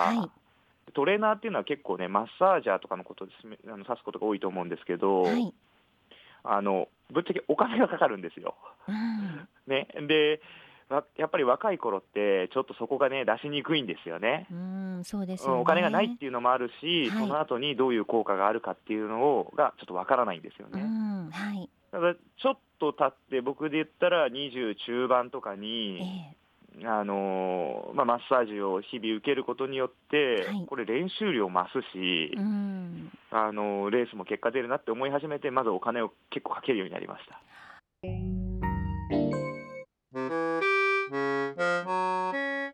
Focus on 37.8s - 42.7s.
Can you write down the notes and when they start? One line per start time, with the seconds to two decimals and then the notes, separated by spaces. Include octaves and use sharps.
38.04 G#1 F#3
38.61 C#2 F#2 D#3 A#5
39.10 D3 G3 A#3 D4 E4
39.31 C5 C#7
40.14 C3
40.29 E3
40.61 G4
41.10 C#3
41.58 F3
41.85 F#3
42.32 C#4